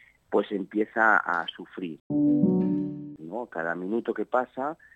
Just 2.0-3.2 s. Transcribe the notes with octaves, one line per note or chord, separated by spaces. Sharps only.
D3
B3
F#3
D3